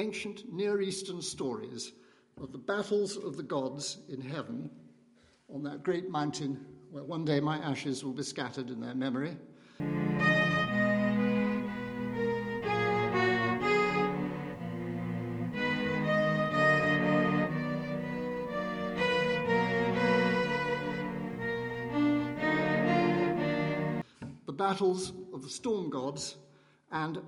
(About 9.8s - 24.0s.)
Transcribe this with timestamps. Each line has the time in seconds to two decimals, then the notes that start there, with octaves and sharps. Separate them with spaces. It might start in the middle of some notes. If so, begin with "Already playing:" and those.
Already playing: D3 F3 G#3
10.19 D#5
10.68 B2 G#3 B3 D#5
11.16 B4
11.65 B2 G#3 B3 B4
12.14 A#4
12.62 A#2 F#3 A#3 G#4
13.12 F#4
13.60 D3 F#3 B3 G#4
14.58 A#2 F3 B3
15.55 D#3 G#3 B3 B4
16.04 D#5
16.52 D3 F#3 A#3 D#5
17.02 D#5
17.49 D#3 F#3 B3 D5
17.99 B4
18.47 D#3 F#3 A#3 D5
18.96 B4
19.45 B2 F#3 A#3 A#4
19.93 B4
20.43 D3 F#3 A#3
21.39 B2 A#3 A#4
21.89 D4
22.37 D3 F#3 A#3 D#4
22.86 F4
23.35 D#3 F#3 A#3 D4